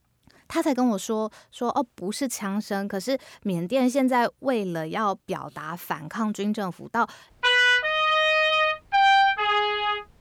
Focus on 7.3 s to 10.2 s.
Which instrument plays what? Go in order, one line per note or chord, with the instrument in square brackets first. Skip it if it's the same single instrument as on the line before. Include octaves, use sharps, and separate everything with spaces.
[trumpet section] B4
D#5
G5
G#4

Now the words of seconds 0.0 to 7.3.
他才跟我说说哦，不是枪声，可是缅甸现在为了要表达反抗军政府，到